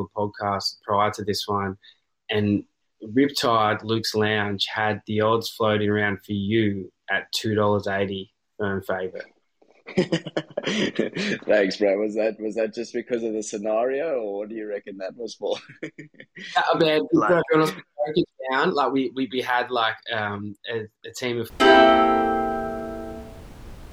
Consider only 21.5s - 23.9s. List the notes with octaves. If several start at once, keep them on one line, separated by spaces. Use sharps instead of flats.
A#3 C4 E4 G4 A4